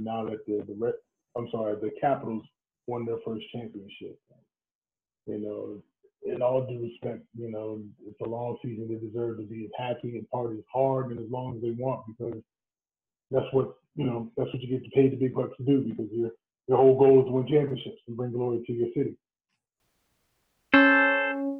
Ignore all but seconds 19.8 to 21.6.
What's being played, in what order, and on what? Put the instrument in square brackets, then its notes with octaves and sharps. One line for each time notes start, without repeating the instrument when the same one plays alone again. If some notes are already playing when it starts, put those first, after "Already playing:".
[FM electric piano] C#4 [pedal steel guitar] A4 C5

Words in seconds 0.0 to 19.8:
Now that the the I'm sorry, the Capitals won their first championship. You know, in all due respect, you know, it's a long season. They deserve to be as happy and party as hard and as long as they want because that's what you know. That's what you get paid the big bucks to do because your your whole goal is to win championships and bring glory to your city.